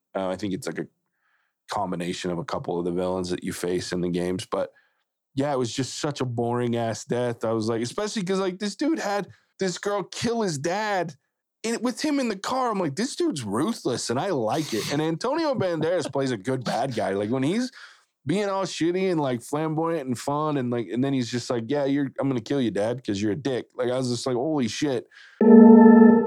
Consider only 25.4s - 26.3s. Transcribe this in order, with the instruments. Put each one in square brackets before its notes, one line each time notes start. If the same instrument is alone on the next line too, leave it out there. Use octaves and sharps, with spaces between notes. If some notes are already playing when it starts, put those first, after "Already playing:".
[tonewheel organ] G#3 A#3 A4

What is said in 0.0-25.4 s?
Uh, I think it's like a combination of a couple of the villains that you face in the games. But yeah, it was just such a boring ass death. I was like, especially because like this dude had this girl kill his dad in, with him in the car. I'm like, this dude's ruthless, and I like it. And Antonio Banderas plays a good bad guy. Like when he's being all shitty and like flamboyant and fun, and like, and then he's just like, yeah, you're, I'm gonna kill you, dad, because you're a dick. Like I was just like, holy shit.